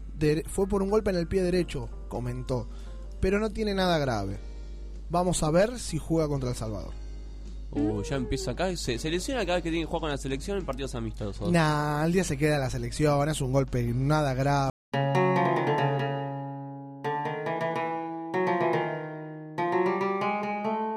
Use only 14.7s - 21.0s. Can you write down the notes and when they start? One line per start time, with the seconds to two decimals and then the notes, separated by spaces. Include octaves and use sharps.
14.93 C#3
15.15 F#3
15.36 F3
15.45 E3
15.56 D#3
15.67 D3
15.78 C#3
15.99 C#3
17.04 D3
17.25 D#3
17.46 E3
17.61 E3
17.76 E3
18.34 F#3
18.47 F3
18.61 E3
18.73 D#3
19.58 F3
19.72 F#3
19.86 G3
20.01 G3
20.21 G#3
20.43 G#3
20.64 A3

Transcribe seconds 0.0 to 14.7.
fue por un golpe en el pie derecho, comentó, pero no tiene nada grave. Vamos a ver si juega contra El Salvador. Uh, ya empieza acá. Se, se lesiona cada vez que tiene que jugar con la selección en partidos amistosos. Nah, al día se queda la selección, es un golpe nada grave.